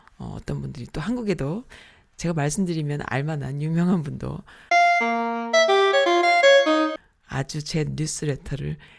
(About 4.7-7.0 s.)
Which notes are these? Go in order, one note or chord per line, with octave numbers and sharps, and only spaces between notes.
F5
A#3
E5
G4
C#5
F4
F5
C#5
D#4